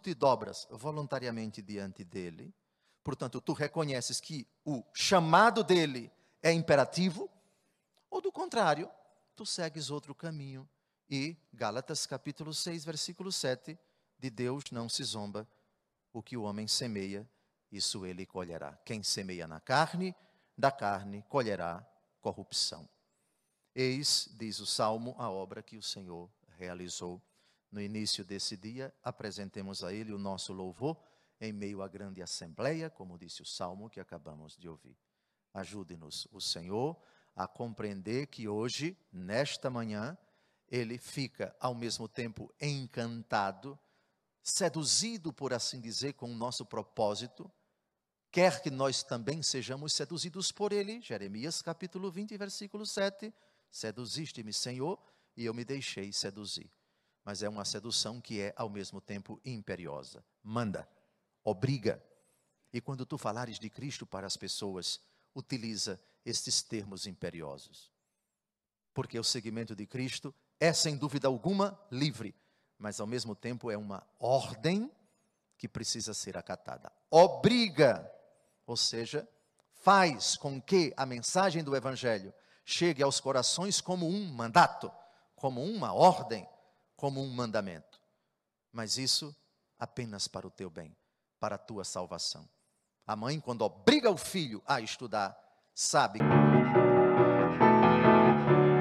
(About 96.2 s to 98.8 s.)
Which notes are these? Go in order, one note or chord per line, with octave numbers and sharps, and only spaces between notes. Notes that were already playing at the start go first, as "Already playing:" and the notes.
Already playing: E1 D2 D3 A3
D2 D3 A3
B1
B2 F#3 D4
B1
B2 F#3 D4
E2
B2 A3 E4 A4
E2
B2 A3 E4 A4
D2
D3 F#3 D4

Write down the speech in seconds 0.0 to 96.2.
te dobras voluntariamente diante dele, portanto, tu reconheces que o chamado dele é imperativo, ou do contrário, tu segues outro caminho. E Gálatas capítulo 6, versículo 7, de Deus não se zomba, o que o homem semeia, isso ele colherá. Quem semeia na carne, da carne colherá corrupção. Eis, diz o Salmo, a obra que o Senhor realizou. No início desse dia, apresentemos a Ele o nosso louvor em meio à grande assembleia, como disse o Salmo que acabamos de ouvir. Ajude-nos, o Senhor, a compreender que hoje, nesta manhã, Ele fica ao mesmo tempo encantado, seduzido, por assim dizer, com o nosso propósito, quer que nós também sejamos seduzidos por Ele. Jeremias capítulo 20, versículo 7. Seduziste-me, Senhor, e eu me deixei seduzir. Mas é uma sedução que é ao mesmo tempo imperiosa. Manda, obriga. E quando tu falares de Cristo para as pessoas, utiliza estes termos imperiosos. Porque o seguimento de Cristo é, sem dúvida alguma, livre, mas ao mesmo tempo é uma ordem que precisa ser acatada. Obriga, ou seja, faz com que a mensagem do Evangelho chegue aos corações como um mandato, como uma ordem, como um mandamento. Mas isso apenas para o teu bem, para a tua salvação. A mãe, quando obriga o filho a estudar, sabe